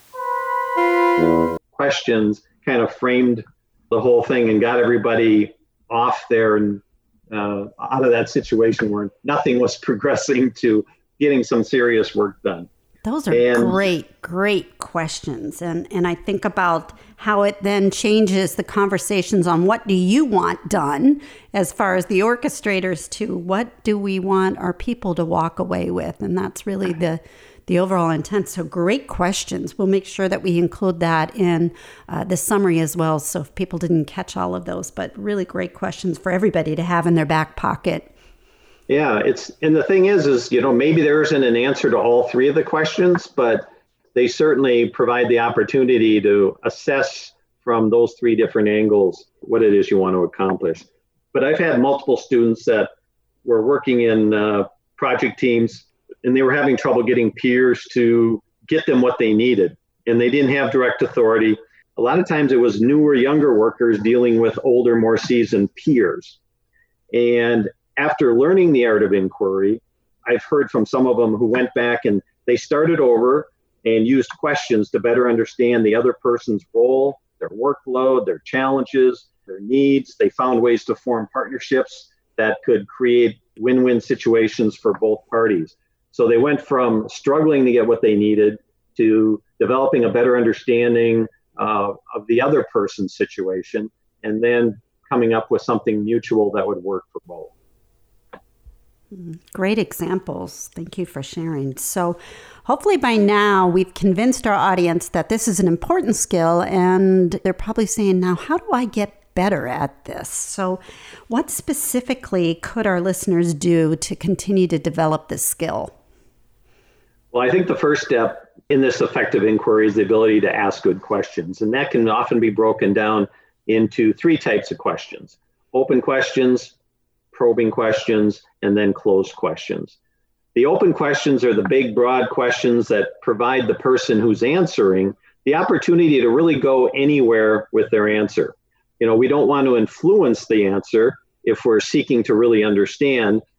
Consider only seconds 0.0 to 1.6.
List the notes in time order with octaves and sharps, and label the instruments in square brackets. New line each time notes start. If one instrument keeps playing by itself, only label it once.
[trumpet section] B4 C5 B5
[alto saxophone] F4
[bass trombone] E2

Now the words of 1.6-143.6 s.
questions kind of framed the whole thing and got everybody off there and uh, out of that situation where nothing was progressing to getting some serious work done. Those are and, great, great questions. And and I think about how it then changes the conversations on what do you want done as far as the orchestrators to what do we want our people to walk away with. And that's really the the overall intent. So great questions. We'll make sure that we include that in uh, the summary as well. So if people didn't catch all of those, but really great questions for everybody to have in their back pocket. Yeah, it's and the thing is, is you know maybe there isn't an answer to all three of the questions, but they certainly provide the opportunity to assess from those three different angles what it is you want to accomplish. But I've had multiple students that were working in uh, project teams and they were having trouble getting peers to get them what they needed. And they didn't have direct authority. A lot of times it was newer, younger workers dealing with older, more seasoned peers. And after learning the art of inquiry, I've heard from some of them who went back and they started over and used questions to better understand the other person's role, their workload, their challenges, their needs. They found ways to form partnerships that could create win win situations for both parties. So they went from struggling to get what they needed to developing a better understanding uh, of the other person's situation and then coming up with something mutual that would work for both. Great examples. Thank you for sharing. So, hopefully, by now, we've convinced our audience that this is an important skill, and they're probably saying, Now, how do I get better at this. So, what specifically could our listeners do to continue to develop this skill? Well, I think the first step in this effective inquiry is the ability to ask good questions. And that can often be broken down into three types of questions open questions, probing questions, and then closed questions. The open questions are the big, broad questions that provide the person who's answering the opportunity to really go anywhere with their answer. You know, we don't want to influence the answer if we're seeking to really understand.